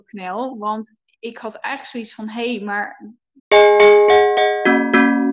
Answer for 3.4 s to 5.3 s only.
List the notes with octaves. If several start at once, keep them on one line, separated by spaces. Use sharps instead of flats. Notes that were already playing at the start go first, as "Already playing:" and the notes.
G#4 D#5 G#5
G#4 D#5 G#5
G#4 D#5 F#5
G#4 D#5 F#5
A#3 C#4 F#4
A#3 C#4 F#4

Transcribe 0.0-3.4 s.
knel, want ik had eigenlijk zoiets van: hé, hey, maar